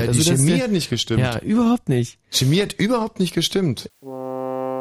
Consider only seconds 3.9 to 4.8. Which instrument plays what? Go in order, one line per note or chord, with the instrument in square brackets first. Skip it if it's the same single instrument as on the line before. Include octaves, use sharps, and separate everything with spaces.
[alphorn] C3